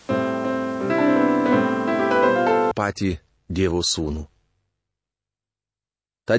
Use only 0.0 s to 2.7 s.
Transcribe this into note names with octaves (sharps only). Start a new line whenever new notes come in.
A2 G3 C4
C4
C3 G3
E4
D4
C4
B3
B3
A2 G3 C4
E4
G4
B4
B2 G3 C5
F4
A4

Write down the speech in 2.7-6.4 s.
patį Dievo sūnų. Ta